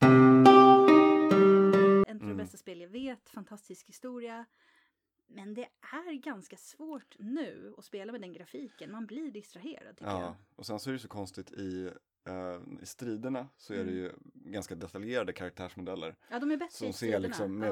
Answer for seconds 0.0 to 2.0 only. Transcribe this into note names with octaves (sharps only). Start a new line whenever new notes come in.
C3
G4
D#4
G3
G3